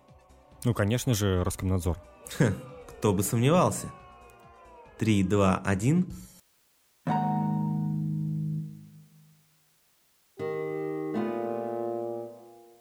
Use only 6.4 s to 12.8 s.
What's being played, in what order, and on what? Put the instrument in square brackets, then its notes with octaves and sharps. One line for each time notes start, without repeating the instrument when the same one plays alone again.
[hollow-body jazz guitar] D#2 G#2 F#5 A#5
[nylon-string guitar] D#3 [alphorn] G4
[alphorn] A#2 [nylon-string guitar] A3 B3 F4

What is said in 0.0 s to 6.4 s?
Ну, конечно же, Роскомнадзор. Ха, кто бы сомневался. 3, 2, 1.